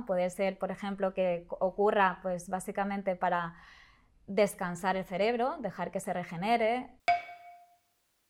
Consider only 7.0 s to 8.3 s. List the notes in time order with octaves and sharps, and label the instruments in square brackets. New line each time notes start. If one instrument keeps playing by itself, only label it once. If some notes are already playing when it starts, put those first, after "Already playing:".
[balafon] F5